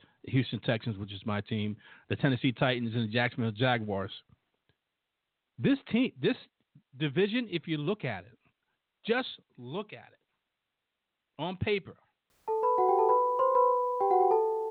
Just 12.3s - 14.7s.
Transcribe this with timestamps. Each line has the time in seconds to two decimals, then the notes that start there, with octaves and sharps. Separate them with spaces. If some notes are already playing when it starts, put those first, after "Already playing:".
12.48 A4 A5
12.63 B4 B5
12.78 F#4 F#5
12.88 G4 G5
12.99 A4 A5
13.09 B4 B5
13.39 C5 C6
13.55 B4 B5
14.00 G4 G5
14.11 F#4 F#5
14.20 G4 G5
14.31 A4 A5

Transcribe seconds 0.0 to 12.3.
Houston Texans, which is my team, the Tennessee Titans, and the Jacksonville Jaguars. This team, this division, if you look at it, just look at it on paper.